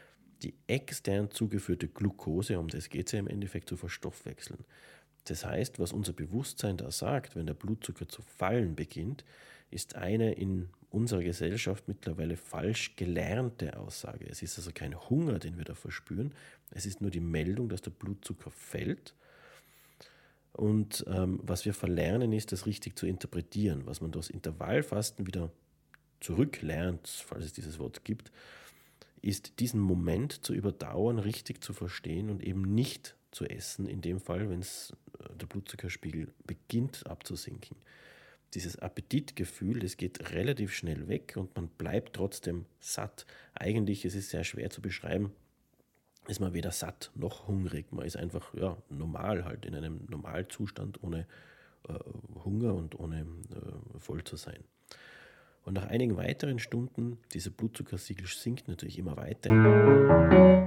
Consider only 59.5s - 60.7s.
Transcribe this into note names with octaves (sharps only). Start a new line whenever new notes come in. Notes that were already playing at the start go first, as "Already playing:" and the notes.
Already playing: A2
G#3
C#3
E2
F#3